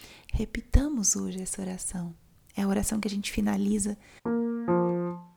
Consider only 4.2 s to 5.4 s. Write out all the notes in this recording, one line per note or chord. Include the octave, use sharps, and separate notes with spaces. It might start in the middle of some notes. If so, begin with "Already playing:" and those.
A#3
F3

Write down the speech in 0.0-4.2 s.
Repitamos hoje essa oração. É a oração que a gente finaliza